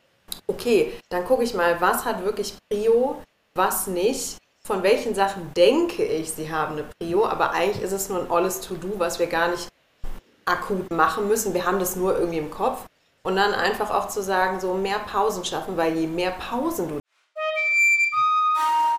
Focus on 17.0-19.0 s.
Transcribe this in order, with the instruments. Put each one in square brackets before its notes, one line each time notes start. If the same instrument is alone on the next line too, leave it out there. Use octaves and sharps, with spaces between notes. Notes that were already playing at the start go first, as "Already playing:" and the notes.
[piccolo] D#5
D7
D#6
[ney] A#5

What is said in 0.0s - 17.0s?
okay, dann gucke ich mal, was hat wirklich Prio, was nicht von welchen Sachen denke ich, sie haben eine Prio, aber eigentlich ist es nur ein alles To-Do, was wir gar nicht akut machen müssen. Wir haben das nur irgendwie im Kopf. Und dann einfach auch zu sagen, so mehr Pausen schaffen, weil je mehr Pausen du